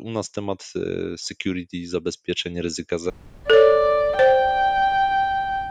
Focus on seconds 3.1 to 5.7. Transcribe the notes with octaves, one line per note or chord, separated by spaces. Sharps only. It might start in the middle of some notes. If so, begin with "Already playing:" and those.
A4 C#5 D5
C5 G5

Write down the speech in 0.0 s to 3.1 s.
u nas temat security, zabezpieczeń ryzyka